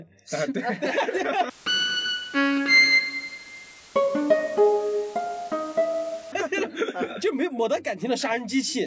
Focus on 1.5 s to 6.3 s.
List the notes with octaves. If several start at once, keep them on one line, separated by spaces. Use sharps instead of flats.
F#6
C#4
C7
C#5
D4
D#5
G#4
F5
D#4
E5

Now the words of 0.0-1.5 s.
啊，对，